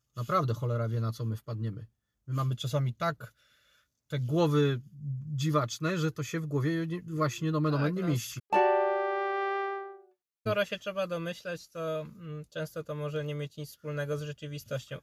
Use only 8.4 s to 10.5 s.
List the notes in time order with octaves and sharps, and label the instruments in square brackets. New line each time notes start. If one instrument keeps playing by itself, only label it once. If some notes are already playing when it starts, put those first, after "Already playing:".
[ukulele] F#4 D5 A5 [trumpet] G4